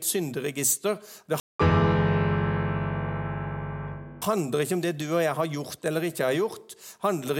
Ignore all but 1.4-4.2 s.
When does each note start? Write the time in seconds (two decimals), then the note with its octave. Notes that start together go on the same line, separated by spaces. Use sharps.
1.59 G1 E3 G#3 D6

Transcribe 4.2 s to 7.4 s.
handler ikke om det du og jeg har gjort eller ikke har gjort. Det handler